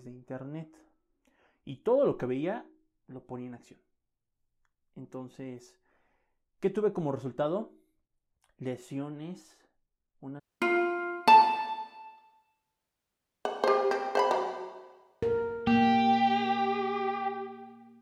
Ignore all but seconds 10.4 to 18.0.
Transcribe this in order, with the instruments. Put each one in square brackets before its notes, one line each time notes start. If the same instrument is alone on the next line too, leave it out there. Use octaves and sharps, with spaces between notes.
[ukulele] F4
A5
[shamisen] F#5
G4 C5
C4
C5 F#5 B5
F#3
[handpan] A#4
[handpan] A#3 [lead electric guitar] G4